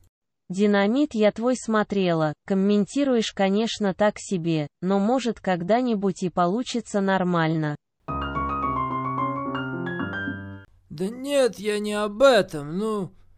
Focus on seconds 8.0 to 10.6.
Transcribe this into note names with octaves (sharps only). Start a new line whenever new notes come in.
C#2 D#6
F6
C#2 C#6
D#6
C3 C#6
C6
C3 C6
C#6
C#4 C6
C#6
C3
F6
F3
G#6
G2 F6
G6
G2